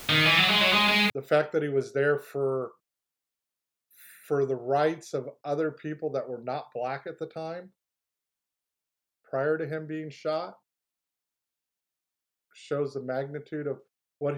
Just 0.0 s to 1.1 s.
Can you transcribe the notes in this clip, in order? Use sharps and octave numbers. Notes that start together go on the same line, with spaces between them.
D#3
E3
F#3
G#3
F#3
G#3
G#3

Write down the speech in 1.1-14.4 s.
the fact that he was there for for the rights of other people that were not black at the time prior to him being shot shows the magnitude of what